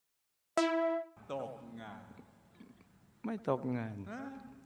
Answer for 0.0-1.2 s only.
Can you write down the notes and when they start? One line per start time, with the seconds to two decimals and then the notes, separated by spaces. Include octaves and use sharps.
0.57 E4 E5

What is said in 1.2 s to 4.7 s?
ตกงานไม่ตกงาน